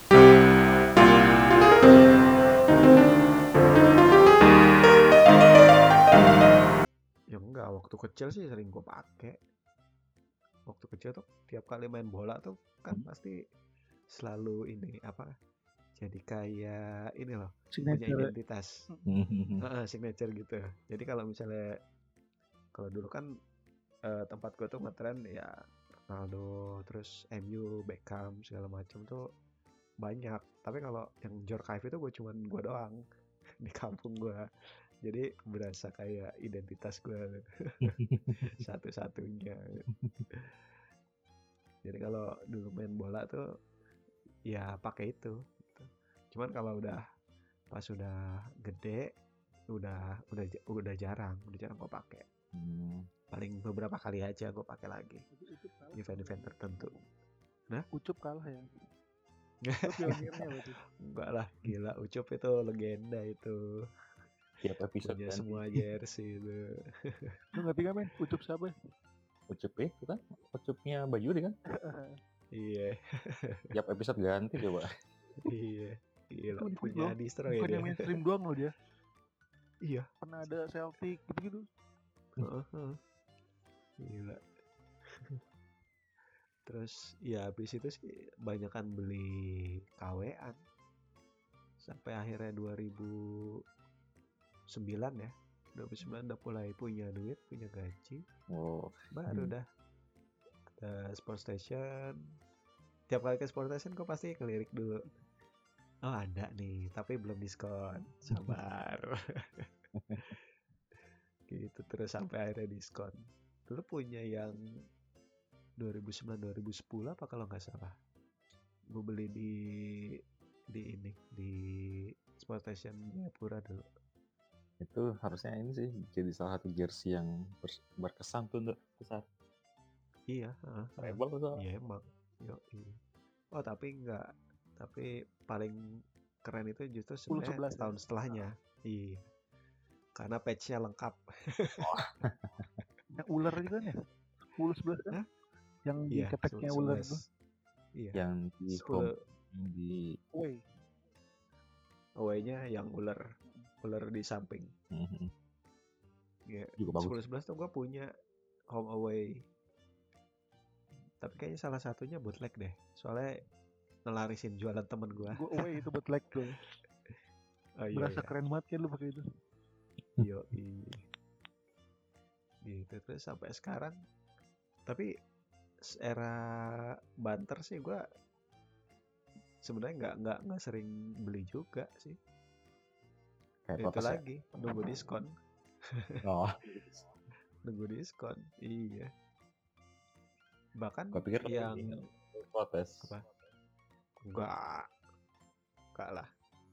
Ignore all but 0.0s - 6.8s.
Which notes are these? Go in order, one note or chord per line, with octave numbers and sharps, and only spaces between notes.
C2 C3 G3 G4
C2 A#2 G3 F4
F4
G#4
A#4
G1 F2 C3 C4
D2 C3 D#3 D#4
C4
D4
G1 F2 D3 F3
D#4
F4
G4
G#4
D#2 D#3 G3
A#4
D#5
G#1 G#2 D#3 F5
D#5
D5
F5
G5
D#5
A#1 G#2 D#3 G3 F5
F5
D#5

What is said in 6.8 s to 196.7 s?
ya enggak waktu kecil sih sering gue pakai waktu kecil tuh tiap kali main bola tuh kan Hmm. pasti selalu ini apa jadi kayak ini loh punya signature identitas Hmm. Heeh, signature gitu jadi kalau misalnya kalau dulu kan eh, tempat gue tuh ngetren ya Ronaldo, terus MU, Beckham segala macam tuh banyak. Tapi kalau yang Jorkaif itu gue cuman gue doang di kampung gue. Jadi berasa kayak identitas gue satu-satunya. Jadi kalau dulu main bola tuh ya pakai itu. gitu. Cuman kalau udah pas udah gede udah udah udah jarang, udah jarang gue pakai. Hmm. Paling beberapa kali aja gue pakai lagi event-event tertentu. Ucup kalah ya. Enggak lah, gila Ucup itu legenda itu. Tiap episode Punya semua jersey itu. Lu ngerti gak men? Ucup siapa? Ucup ya, kan Ucupnya Bajuri kan. Iya, Tiap episode ganti coba. iya. Gila, Itu punya distro ya Bukan dia. mainstream doang loh dia. Iya. Pernah ada Celtic gitu-gitu. Heeh, heeh. Gila. Terus ya habis itu sih banyakan beli KW-an. Sampai akhirnya 2009 ya. 2009 udah mulai punya duit, punya gaji. Oh, Baru Hmm. dah ada sport station. Tiap kali ke sport station kok pasti kelirik dulu. Oh ada nih, tapi belum diskon. Sabar. gitu terus sampai akhirnya diskon. Dulu punya yang 2009-2010 apa kalau nggak salah. Gue beli di di ini di sport station Jayapura dulu. Itu harusnya ini sih jadi salah satu jersey yang bers- berkesan tuh untuk besar. Iya, heeh, heeh. Rebel tuh soalnya. Iya emang. Yo, Oh tapi enggak. Tapi paling keren itu justru 10-11 sebenarnya ya? tahun setelahnya. Iya. Karena patch-nya lengkap. Yang ular juga kan ya? 10 11 kan? Yang di Iya. keteknya 11. ular itu. Iya. Yang di 10 home yang di Woi, away-nya yang ular ular di samping. Mhm. Iya. juga bagus. 10 11 tuh gue punya home away. Tapi kayaknya salah satunya bootleg deh. Soalnya ngelarisin jualan temen gue. gue away itu buat like tuh. Oh, iya, Berasa iya. keren banget kan lu pakai itu. Yo, gitu terus sampai sekarang. Tapi era banter sih gua sebenarnya nggak nggak nggak sering beli juga sih. Kayak Itu protes ya. lagi nunggu diskon, Oh, nunggu diskon. Iya. Bahkan gua pikir yang protes. Apa? enggak enggak lah.